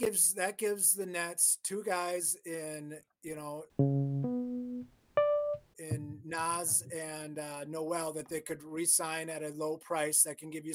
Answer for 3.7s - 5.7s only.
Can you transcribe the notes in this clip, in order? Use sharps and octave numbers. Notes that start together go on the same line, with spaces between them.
C#3
B3
D5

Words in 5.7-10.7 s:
in Naz and uh, Nowell that they could re-sign at a low price that can give you